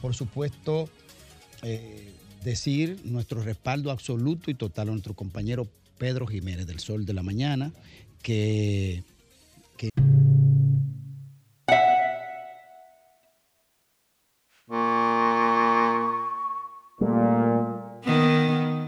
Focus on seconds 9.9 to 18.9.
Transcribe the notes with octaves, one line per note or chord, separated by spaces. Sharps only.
A2 C#3
E5 F#5
A#2 C#6
A#2 G3 A3
D#3 B3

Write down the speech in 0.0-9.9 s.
por supuesto, eh, decir nuestro respaldo absoluto y total a nuestro compañero Pedro Jiménez del Sol de la Mañana, que, que